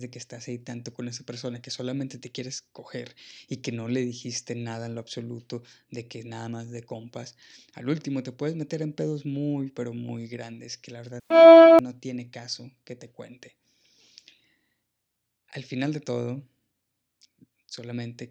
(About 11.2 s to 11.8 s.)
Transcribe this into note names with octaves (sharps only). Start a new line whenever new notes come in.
E4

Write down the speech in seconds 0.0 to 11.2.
de que estás ahí tanto con esa persona que solamente te quieres coger y que no le dijiste nada en lo absoluto, de que nada más de compas, al último te puedes meter en pedos muy, pero muy grandes que la verdad